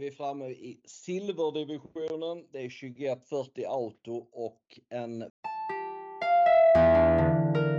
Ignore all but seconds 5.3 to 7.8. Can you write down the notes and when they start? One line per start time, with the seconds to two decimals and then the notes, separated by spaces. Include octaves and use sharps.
5.44 A5
5.69 G4
6.21 F5
6.46 E5
6.75 E2
6.95 D4
7.18 D3
7.55 A#4